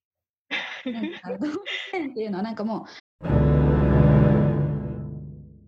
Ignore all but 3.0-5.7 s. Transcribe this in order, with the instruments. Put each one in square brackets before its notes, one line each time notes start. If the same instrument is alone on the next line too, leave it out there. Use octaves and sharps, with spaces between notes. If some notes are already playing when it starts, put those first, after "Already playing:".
[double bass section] G1 C#2 B2 D3 E3